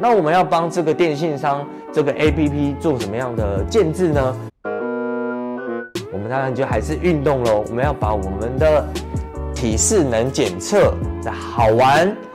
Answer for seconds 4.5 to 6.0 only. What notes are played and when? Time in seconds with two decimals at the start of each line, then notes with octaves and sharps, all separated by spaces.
4.64 G#2 A#4
4.80 B2
5.57 C3 B4
5.67 A#2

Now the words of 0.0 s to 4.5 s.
那我们要帮这个电信商这个 APP 做什么样的建制呢？